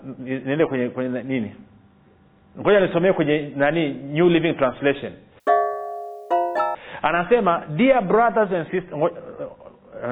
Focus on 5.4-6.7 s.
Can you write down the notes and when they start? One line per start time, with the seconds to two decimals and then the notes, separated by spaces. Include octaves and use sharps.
5.47 G#4 C#5 D#5 F5 F#5
6.31 F4 C5 F5 A#5
6.55 D#5 G#5 A#5 E6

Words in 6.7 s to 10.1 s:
Anasema dear brothers and sisters uh,